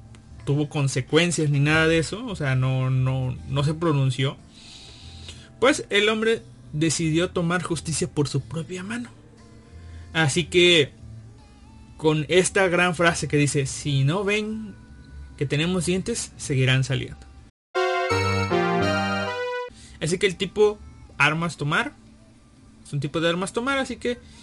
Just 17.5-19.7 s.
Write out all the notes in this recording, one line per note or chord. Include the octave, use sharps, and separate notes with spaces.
F#4 C5 F5
G2 A#4 E6 C#7
A#2 F3 F4 G4
G2 D#5 G5 F6
B4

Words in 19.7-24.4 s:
Así que el tipo armas tomar, es un tipo de armas tomar, así que